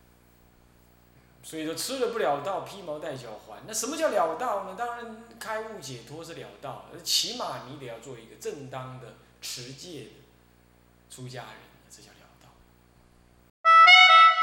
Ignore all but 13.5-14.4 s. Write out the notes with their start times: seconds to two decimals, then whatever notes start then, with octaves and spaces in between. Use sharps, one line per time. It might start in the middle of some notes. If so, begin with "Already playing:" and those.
13.65 E5
13.87 F#5
14.09 E5